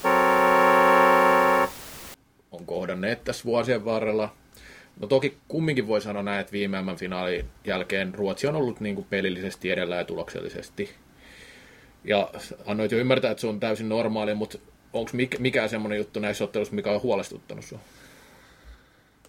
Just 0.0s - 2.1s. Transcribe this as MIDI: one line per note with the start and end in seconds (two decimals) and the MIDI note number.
0.04 1.64 54
0.04 1.64 60
0.04 1.64 69
0.04 1.64 70
0.04 1.64 73